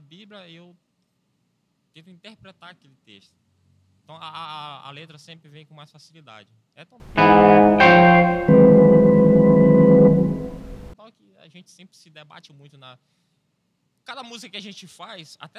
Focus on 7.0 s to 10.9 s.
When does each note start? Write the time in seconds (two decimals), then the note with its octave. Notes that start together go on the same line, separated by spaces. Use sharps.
7.18 G#2 E3 B3
7.80 F3 C5 C#5 G5
8.48 D#3 E3 F#3 G#3 C4 B4